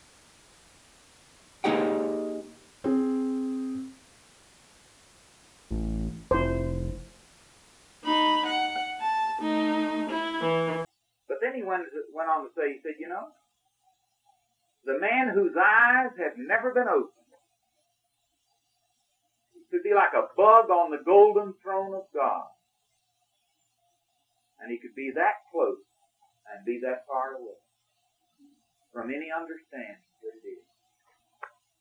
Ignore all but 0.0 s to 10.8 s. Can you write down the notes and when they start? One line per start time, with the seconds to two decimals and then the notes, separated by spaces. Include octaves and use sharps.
1.64 A#3 D#4 G4 G#4 F#5 G5
2.84 C4 G#4
5.71 A1
6.31 F1 E4 C5
8.05 D#4 B5
8.46 F#5
9.00 A5
9.41 A3 D#4
10.10 E4
10.42 E3